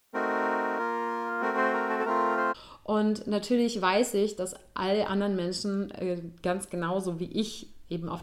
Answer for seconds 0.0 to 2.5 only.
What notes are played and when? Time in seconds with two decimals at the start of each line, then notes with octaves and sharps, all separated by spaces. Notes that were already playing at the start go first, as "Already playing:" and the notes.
0.14 A3 C4 D#4 F#4 A#4
0.78 A#3 F4
1.41 A3 C4 F#4 A#4
1.58 C5
1.73 A#4
1.90 A4
2.00 A4
2.05 A3 C4 F4 A#4
2.37 C5